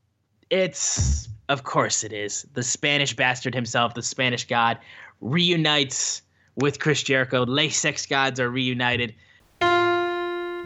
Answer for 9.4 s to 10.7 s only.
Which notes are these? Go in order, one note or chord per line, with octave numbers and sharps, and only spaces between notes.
F4